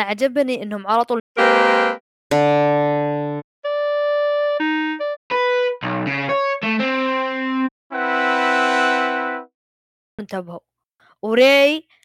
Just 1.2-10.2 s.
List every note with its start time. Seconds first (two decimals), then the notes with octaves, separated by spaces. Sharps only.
1.38 G#3 A#3 C4 G4 A#4 B4
2.31 D3
3.65 D5
4.60 D#4
5.00 D5
5.32 B4
5.83 B1
6.07 C#3
6.29 C#5
6.63 A3
6.79 C4
7.93 C4 E4 B4 F#5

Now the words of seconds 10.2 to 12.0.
انتبهوا. وري